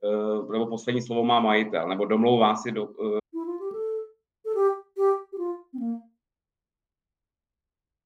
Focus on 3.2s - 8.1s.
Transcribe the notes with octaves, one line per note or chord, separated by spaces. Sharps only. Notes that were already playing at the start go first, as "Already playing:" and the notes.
E4
F4
G4
A4
A4
G4
G4
G4
F4
C4
A#3